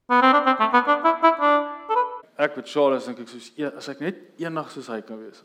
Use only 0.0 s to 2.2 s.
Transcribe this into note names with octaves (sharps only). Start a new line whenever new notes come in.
B3
C4
D4
C4
A3
B3
D4
E4
E4
D4
A4
B4